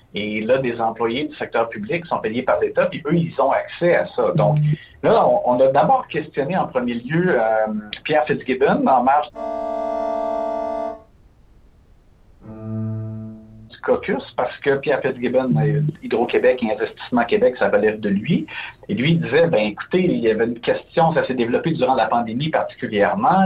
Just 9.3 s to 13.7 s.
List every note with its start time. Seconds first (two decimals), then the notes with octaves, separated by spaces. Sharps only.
9.34 A3 A#3 D4
12.41 A2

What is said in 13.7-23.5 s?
du caucus, parce que Pierre Fitzgibbon, euh, Hydro-Québec et Investissement Québec, ça relève de lui. Et lui, il disait, ben écoutez, il y avait une question, ça s'est développé durant la pandémie particulièrement,